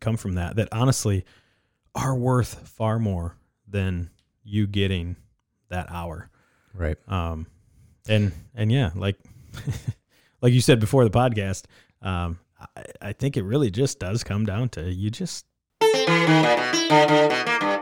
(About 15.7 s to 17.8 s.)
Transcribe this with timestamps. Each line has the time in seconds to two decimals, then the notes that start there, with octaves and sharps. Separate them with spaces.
15.81 A4
15.94 C4
16.07 E3
16.27 D#3
16.43 A#2
16.57 B2
16.73 E4
16.90 D3
17.08 D3
17.30 B2
17.47 A#3
17.61 G2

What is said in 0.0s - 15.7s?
come from that, that honestly are worth far more than you getting that hour. Right. Um, and and yeah, like like you said before the podcast, um, I, I think it really just does come down to you just